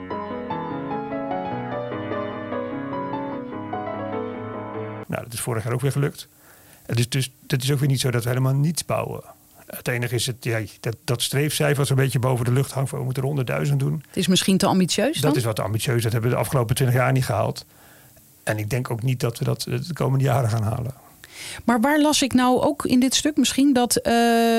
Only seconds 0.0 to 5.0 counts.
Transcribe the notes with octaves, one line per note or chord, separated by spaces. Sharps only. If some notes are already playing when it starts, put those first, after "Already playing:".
Already playing: F#2
G#3 B5
B3
E3 A5
C#3
A3 G#5
C#4 E5
F#3 F#5
G#5
B2
G#5
B3 D5
G#2
G#3 D5
G#2
B3 C#5
C#3
F#3 B5
C#3 A5
B3 B5
G#2
G#3 F#5
E5
G#2
C#5
B3 A4
A2
G#3
A2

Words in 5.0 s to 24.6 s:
Nou, dat is vorig jaar ook weer gelukt. Dus, dus het is ook weer niet zo dat we helemaal niets bouwen. Het enige is het, ja, dat, dat streefcijfer wat zo'n beetje boven de lucht hangt. We moeten er 100.000 doen. Het is misschien te ambitieus dan? Dat is wat te ambitieus. Dat hebben we de afgelopen 20 jaar niet gehaald. En ik denk ook niet dat we dat de komende jaren gaan halen. Maar waar las ik nou ook in dit stuk misschien dat uh,